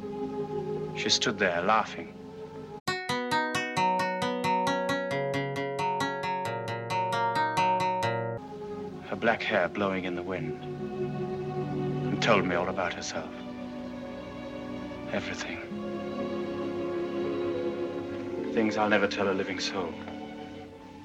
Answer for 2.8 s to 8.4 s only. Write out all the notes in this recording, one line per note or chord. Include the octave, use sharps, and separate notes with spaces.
F#4
B3
D#4
F#4
F#3
F#4
B3
F#3
C#4
C#4
C#3
C#3
C#3
F#3
C#4
F#3
A#2
A#2
F#3
A#3
D#4
F#3
F#3
A#2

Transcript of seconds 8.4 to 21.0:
her black hair blowing in the wind, and told me all about herself. Everything. Things I'll never tell a living soul.